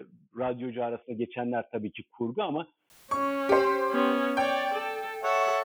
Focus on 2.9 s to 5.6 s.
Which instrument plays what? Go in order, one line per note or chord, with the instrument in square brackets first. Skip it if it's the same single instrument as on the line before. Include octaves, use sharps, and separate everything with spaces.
[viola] C#4 [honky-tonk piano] C#6
[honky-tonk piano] G4 C5
[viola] B3 C#4
[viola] C#5 D5 [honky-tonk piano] G5
[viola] A4
[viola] A4 [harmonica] C#5 E5 F#5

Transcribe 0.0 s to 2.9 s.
radyocu arasında geçenler tabii ki kurgu ama